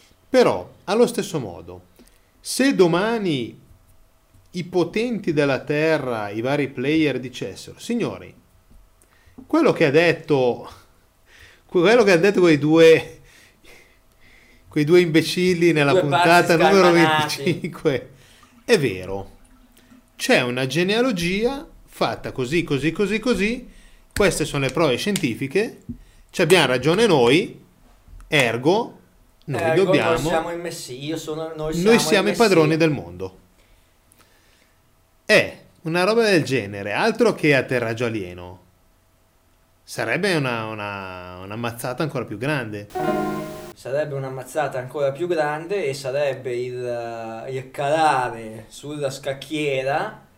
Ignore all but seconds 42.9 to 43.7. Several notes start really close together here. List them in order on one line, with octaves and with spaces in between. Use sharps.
F#4 D#3 F4 G#3